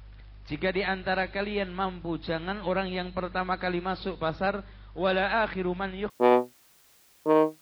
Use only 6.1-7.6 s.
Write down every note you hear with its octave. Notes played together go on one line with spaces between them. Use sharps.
B2
D#3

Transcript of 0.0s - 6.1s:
jika di antara kalian mampu jangan orang yang pertama kali masuk pasar wala akhiru man